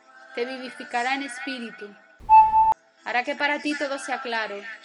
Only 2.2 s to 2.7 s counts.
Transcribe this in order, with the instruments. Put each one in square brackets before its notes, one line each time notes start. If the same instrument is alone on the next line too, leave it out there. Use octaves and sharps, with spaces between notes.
[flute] A5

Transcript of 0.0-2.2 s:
te vivificará en espíritu,